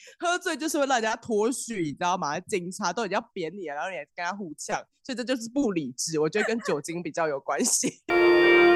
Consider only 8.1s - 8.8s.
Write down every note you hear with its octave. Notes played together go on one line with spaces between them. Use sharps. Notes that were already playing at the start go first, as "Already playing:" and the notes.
Already playing: F2 F4 A#4
D#3
G3